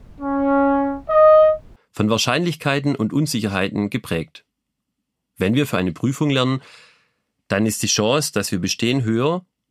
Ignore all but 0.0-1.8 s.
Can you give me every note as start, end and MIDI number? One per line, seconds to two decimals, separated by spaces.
0.21 0.97 61
1.10 1.52 75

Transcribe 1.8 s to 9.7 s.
von Wahrscheinlichkeiten und Unsicherheiten geprägt. Wenn wir für eine Prüfung lernen, dann ist die Chance, dass wir bestehen, höher,